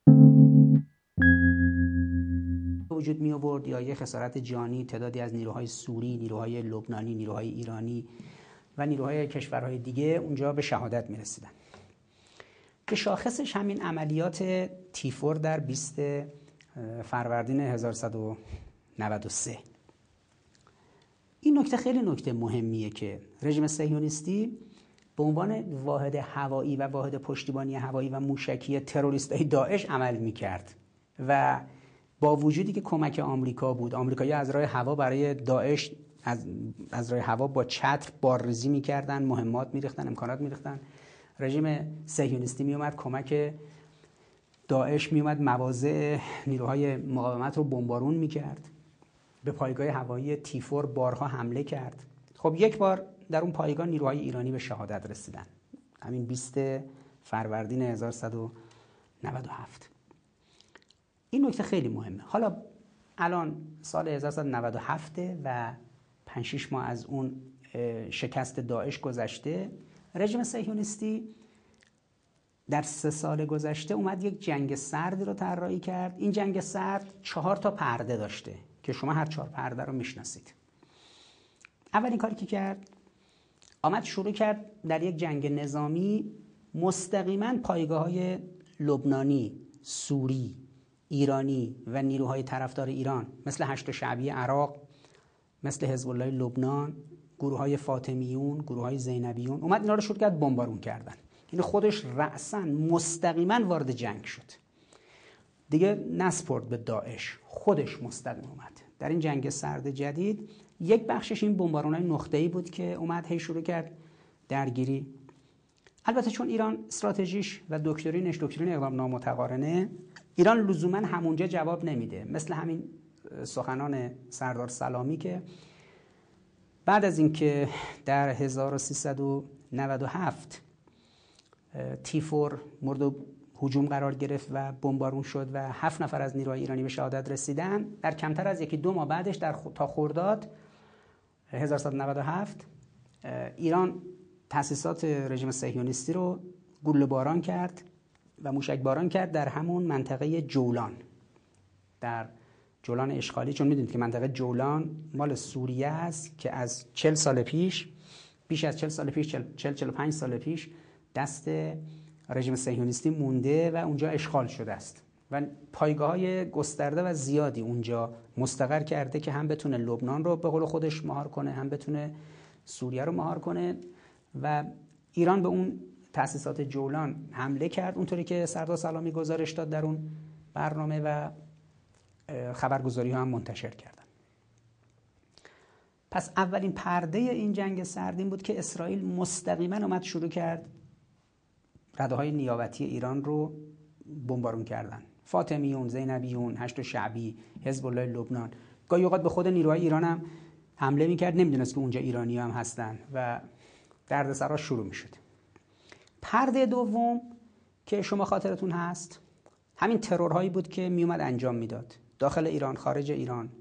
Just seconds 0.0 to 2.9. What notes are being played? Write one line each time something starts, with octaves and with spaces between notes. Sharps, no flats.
D3 A3 C4
F2 C4 G#6